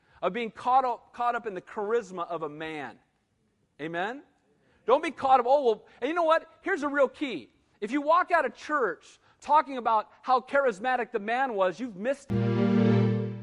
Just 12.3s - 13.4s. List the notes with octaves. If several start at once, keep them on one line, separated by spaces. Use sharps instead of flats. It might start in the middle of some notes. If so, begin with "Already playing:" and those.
Already playing: A#2 G3 A#3
A4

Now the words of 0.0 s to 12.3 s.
of being caught up, caught up in the charisma of a man. Amen? Don't be caught up, oh, well, and you know what? Here's a real key. If you walk out of church talking about how charismatic the man was, you've missed